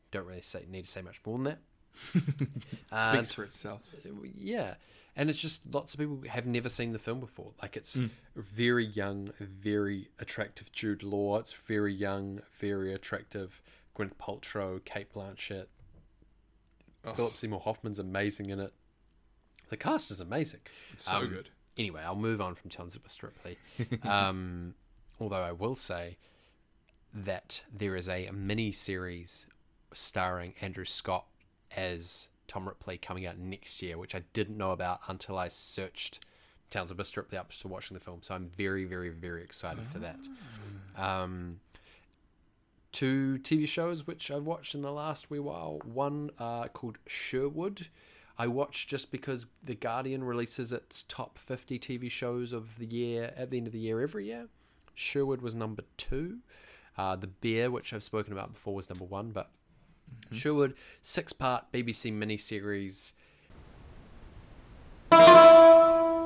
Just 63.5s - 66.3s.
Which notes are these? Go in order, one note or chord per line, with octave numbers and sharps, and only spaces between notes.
E4
A#3
F4
E4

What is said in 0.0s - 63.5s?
Don't really say, need to say much more than that. Uh, Speaks for itself. yeah and it's just lots of people have never seen the film before like it's Mm. very young very attractive jude law it's very young very attractive gwyneth paltrow cate blanchett philip seymour hoffman's amazing in it the cast is amazing So good. anyway i'll move on from talented mr ripley um, although i will say that there is a mini series starring Andrew Scott as Tom Ripley coming out next year, which I didn't know about until I searched Towns of. Ripley up to watching the film. So I'm very, very, very excited for that. Um, two TV shows which I've watched in the last wee while. One uh, called Sherwood. I watched just because The Guardian releases its top 50 TV shows of the year at the end of the year every year. Sherwood was number two. Uh, the Bear, which I've spoken about before, was number one. But Sherwood, six part BBC miniseries.